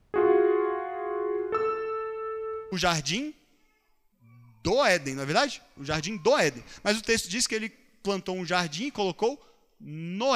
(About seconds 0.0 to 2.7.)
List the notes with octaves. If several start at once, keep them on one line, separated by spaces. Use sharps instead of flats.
F4 F#4 G#4
A4 E6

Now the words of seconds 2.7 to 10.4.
o jardim do Éden, não é verdade? O jardim do Éden. Mas o texto diz que ele plantou um jardim e colocou no